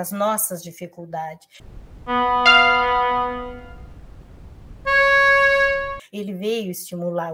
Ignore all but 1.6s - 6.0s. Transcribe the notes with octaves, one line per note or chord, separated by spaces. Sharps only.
B3
F5 F6
C#5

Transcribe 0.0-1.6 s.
as nossas dificuldades.